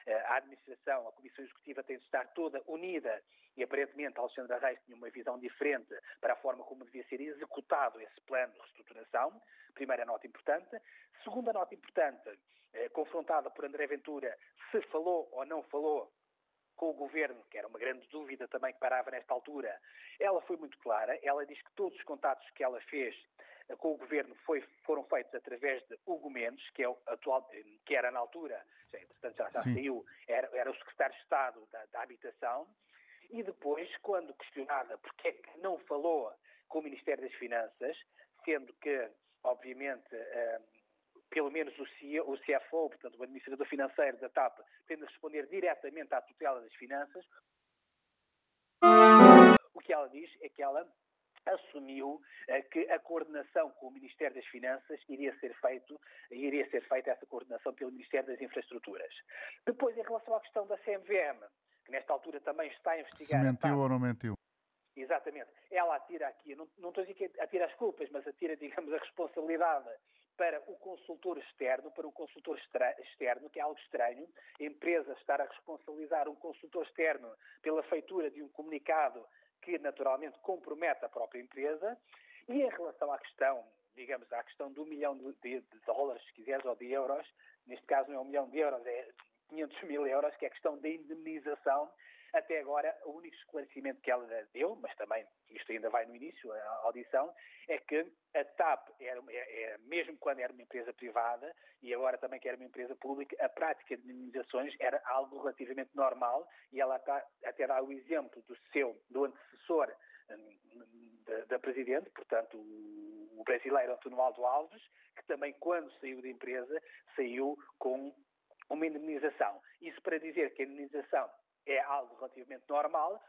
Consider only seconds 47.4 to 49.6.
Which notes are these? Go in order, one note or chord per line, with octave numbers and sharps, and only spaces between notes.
A3 F4 D#6
F#3 G3 B3 C4 F#4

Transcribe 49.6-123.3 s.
o que ela diz é que ela assumiu eh, que a coordenação com o Ministério das Finanças iria ser feito, iria ser feita essa coordenação pelo Ministério das Infraestruturas. Depois, em relação à questão da CMVM, que nesta altura também está a investigar... Se mentiu ou não mentiu? Exatamente. Ela atira aqui, não, não estou a dizer que atira as culpas, mas atira, digamos, a responsabilidade para o consultor externo, para o consultor externo, que é algo estranho, a empresa estar a responsabilizar um consultor externo pela feitura de um comunicado que naturalmente compromete a própria empresa. E em relação à questão, digamos, à questão do milhão de, de, de dólares, se quiseres, ou de euros, neste caso não é um milhão de euros, é 500 mil euros, que é a questão da indemnização até agora, o único esclarecimento que ela deu, mas também isto ainda vai no início, a audição, é que a TAP, era, era, mesmo quando era uma empresa privada e agora também que era uma empresa pública, a prática de minimizações era algo relativamente normal e ela até dá o exemplo do seu, do antecessor hum, da, da Presidente, portanto, o, o brasileiro António Aldo Alves, que também, quando saiu da empresa, saiu com uma indemnização. Isso para dizer que a indemnização é algo relativamente normal.